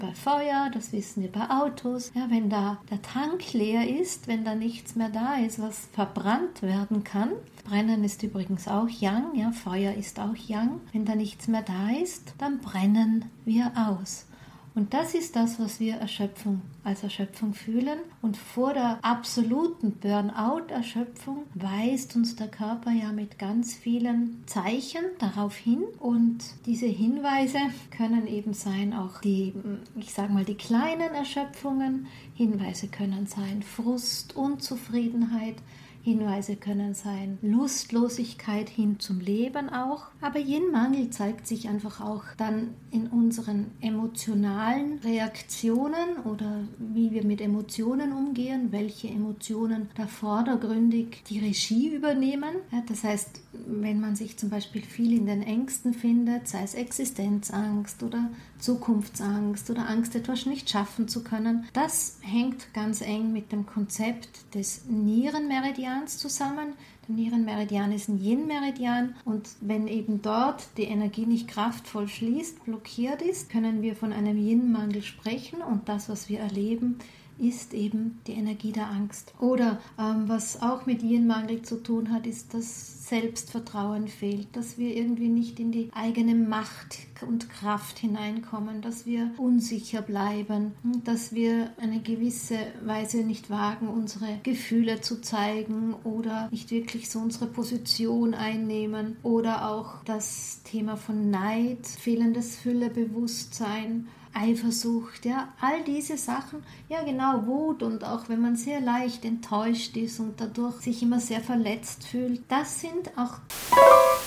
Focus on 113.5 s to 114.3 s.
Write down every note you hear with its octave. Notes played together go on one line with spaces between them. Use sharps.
C5 C#5 E5 B5 D6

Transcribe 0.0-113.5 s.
bei Feuer, das wissen wir bei Autos. Ja, wenn da der Tank leer ist, wenn da nichts mehr da ist, was verbrannt werden kann. Brennen ist übrigens auch Yang, ja, Feuer ist auch Yang. Wenn da nichts mehr da ist, dann brennen wir aus. Und das ist das, was wir Erschöpfung als Erschöpfung fühlen. Und vor der absoluten Burnout-Erschöpfung weist uns der Körper ja mit ganz vielen Zeichen darauf hin. Und diese Hinweise können eben sein auch die, ich sage mal, die kleinen Erschöpfungen. Hinweise können sein Frust, Unzufriedenheit, Hinweise können sein Lustlosigkeit hin zum Leben auch. Aber Yin-Mangel zeigt sich einfach auch dann in unseren emotionalen Reaktionen oder wie wir mit Emotionen umgehen, welche Emotionen da vordergründig die Regie übernehmen. Das heißt, wenn man sich zum Beispiel viel in den Ängsten findet, sei es Existenzangst oder Zukunftsangst oder Angst, etwas nicht schaffen zu können, das hängt ganz eng mit dem Konzept des Nierenmeridians Meridians zusammen. Der Nierenmeridian ist ein Yin-Meridian und wenn eben dort die Energie nicht kraftvoll fließt, blockiert ist, können wir von einem Yin-Mangel sprechen und das, was wir erleben, ist eben die Energie der Angst. Oder ähm, was auch mit Yin-Mangel zu tun hat, ist, dass Selbstvertrauen fehlt, dass wir irgendwie nicht in die eigene Macht und Kraft hineinkommen, dass wir unsicher bleiben, dass wir eine gewisse Weise nicht wagen, unsere Gefühle zu zeigen oder nicht wirklich so unsere Position einnehmen oder auch das Thema von Neid, fehlendes Füllebewusstsein Eifersucht, ja, all diese Sachen, ja genau, Wut und auch wenn man sehr leicht enttäuscht ist und dadurch sich immer sehr verletzt fühlt, das sind auch